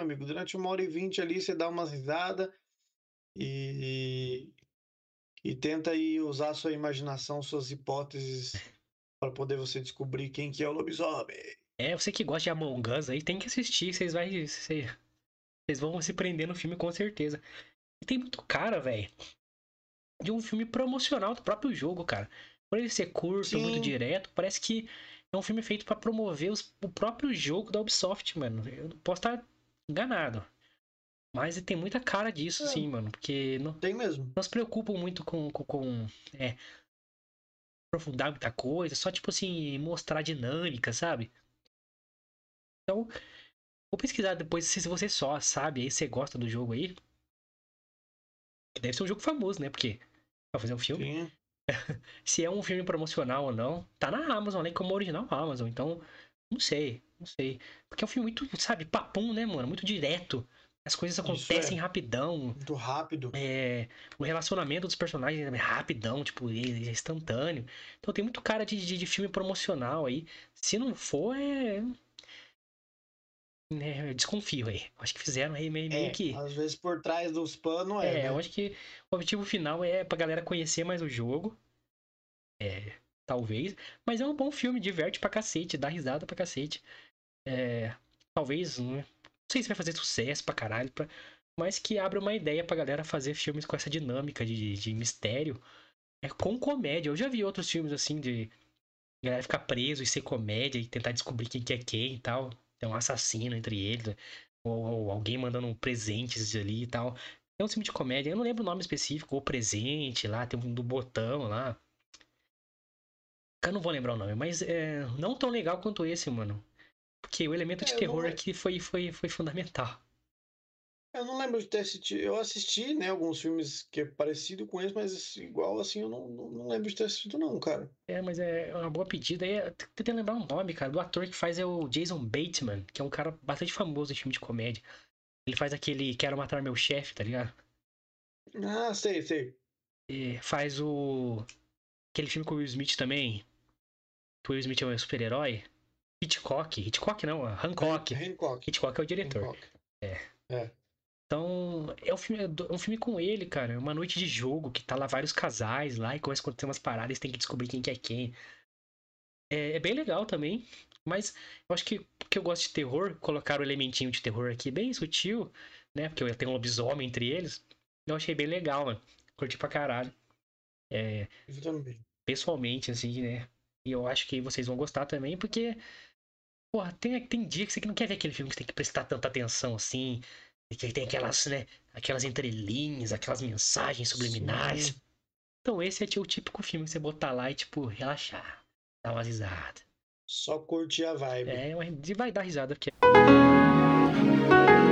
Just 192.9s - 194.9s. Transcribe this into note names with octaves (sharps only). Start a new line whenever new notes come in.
E2 B2 G#3 B3 D#4 B4
G#4
C#4
D#3 A#3 C#4 F#4
C#3 G#3 D#4 A#4
F#3 B3 E4 F#4 A#4
G#4